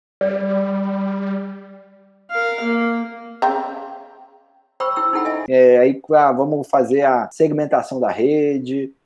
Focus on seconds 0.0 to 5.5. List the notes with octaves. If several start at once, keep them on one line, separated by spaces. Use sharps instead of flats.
G3 D5
A#4 F5
A#3
C#3 G5 A#5
C5 G5 B5 C#6 E6
E4 G5 E6
D#4 E4 A4 F#5 G5 B5
D#5 E5 G#5